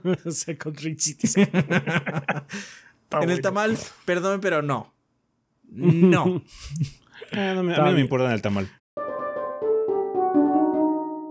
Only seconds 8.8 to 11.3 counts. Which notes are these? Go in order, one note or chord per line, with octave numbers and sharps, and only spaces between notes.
D5
C5
D5
C5
A4
G4
F#4
D4
F#4
D#4
D#4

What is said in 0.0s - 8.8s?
Sí. Second Rate Citizen. Está en el tamal, perdón, pero no. No. Eh, no me- a mí no me importa el tamal.